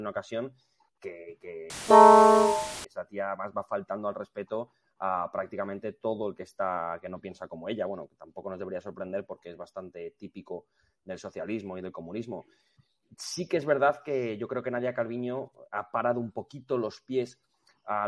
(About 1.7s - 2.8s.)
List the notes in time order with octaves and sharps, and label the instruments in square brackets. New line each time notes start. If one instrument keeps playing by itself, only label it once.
[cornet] A3 [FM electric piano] G#4 A#5 [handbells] D#5 A5 C6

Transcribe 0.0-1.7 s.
de una ocasión que,